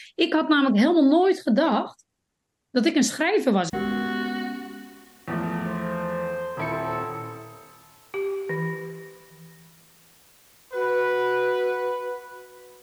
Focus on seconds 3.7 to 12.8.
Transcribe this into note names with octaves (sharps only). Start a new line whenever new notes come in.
G#3 B3 C#4 F#4 G4 A#4 F#5
E2 F3 A3
C5
D#1 C4 E4 A4 C#7
G4
E3
F#4 B4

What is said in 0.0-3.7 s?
Ik had namelijk helemaal nooit gedacht dat ik een schrijver was.